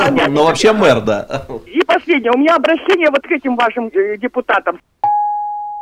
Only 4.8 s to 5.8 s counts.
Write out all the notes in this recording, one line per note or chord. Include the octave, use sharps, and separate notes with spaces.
G#5